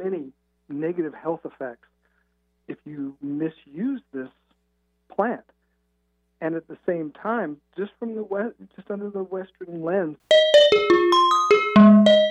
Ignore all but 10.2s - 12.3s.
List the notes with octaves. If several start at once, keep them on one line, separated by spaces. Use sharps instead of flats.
D#5
D5
G#4
F4
C6
D#6
G#4
G#3
D#5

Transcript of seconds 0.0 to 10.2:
many negative health effects if you misuse this plant. And at the same time, just from the west, just under the Western lens